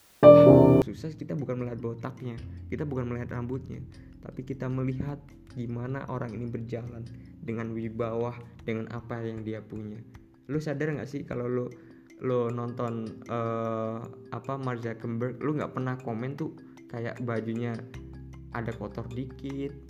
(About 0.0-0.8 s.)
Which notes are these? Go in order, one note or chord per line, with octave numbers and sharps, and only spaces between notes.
E1 D5
E2 C3